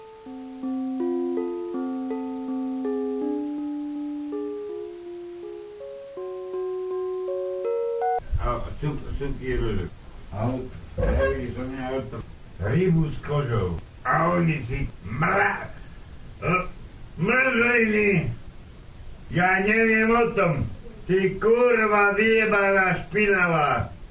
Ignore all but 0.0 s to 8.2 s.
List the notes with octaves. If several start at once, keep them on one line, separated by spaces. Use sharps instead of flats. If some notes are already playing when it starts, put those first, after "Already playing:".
Already playing: A4
C4
C4
F4
A4
C4
A4
C4
G#4
D4
D4
D4
G#4
F4
F4
G#4
C#5
F#4
F#4
F#4
C#5
A#4
F#5